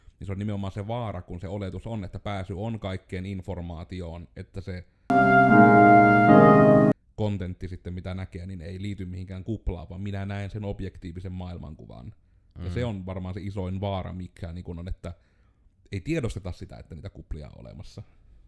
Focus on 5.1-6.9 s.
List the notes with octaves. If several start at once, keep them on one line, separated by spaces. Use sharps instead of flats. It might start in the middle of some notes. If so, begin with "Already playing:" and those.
Already playing: C3 G3 C#4 F5
A#2 G#3 D#4 F5
C3 D#3 G#3 C#4 D#5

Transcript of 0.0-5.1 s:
Niin se on nimenomaan se vaara, kun se oletus on, että pääsy on kaikkeen informaatioon, että se